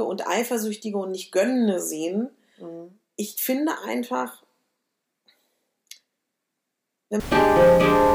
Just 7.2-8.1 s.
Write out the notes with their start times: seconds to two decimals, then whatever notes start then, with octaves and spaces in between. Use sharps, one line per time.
7.31 G#3 D4 G4
7.56 F3
7.80 G#3 D4 G4